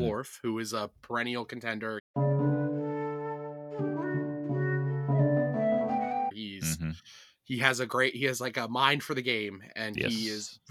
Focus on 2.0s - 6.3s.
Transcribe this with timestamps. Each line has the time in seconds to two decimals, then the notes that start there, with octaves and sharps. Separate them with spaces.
2.16 C#3 D5
2.39 D3 B4
2.74 A4
3.71 A4
3.79 D3 G4
3.96 E4
4.02 F#4
4.14 D3
4.44 E4
4.49 C#3 F#4
4.84 A4
5.08 C#3 E5
5.19 D3 D5
5.37 B3
5.54 A3 E5
5.72 B3
5.81 A3
5.89 B3 G5
6.00 F#5
6.11 G5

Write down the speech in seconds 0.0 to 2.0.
Florf, who is a perennial contender.